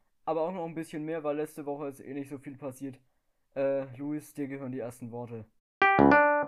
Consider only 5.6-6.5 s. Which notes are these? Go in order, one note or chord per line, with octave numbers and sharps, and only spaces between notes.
G4
C#2
D4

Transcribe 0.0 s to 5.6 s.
aber auch noch ein bisschen mehr, weil letzte Woche ist eh nicht so viel passiert. Äh, Luis, dir gehören die ersten Worte.